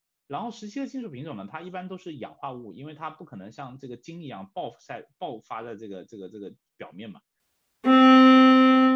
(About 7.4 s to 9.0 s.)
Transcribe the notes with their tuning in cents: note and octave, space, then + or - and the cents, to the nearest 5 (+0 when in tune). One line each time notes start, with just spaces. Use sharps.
C4 -10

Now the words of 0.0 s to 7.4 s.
然后十七个金属品种呢，它一般都是氧化物，因为它不可能像这个金一样爆晒爆发在这个这个这个表面嘛，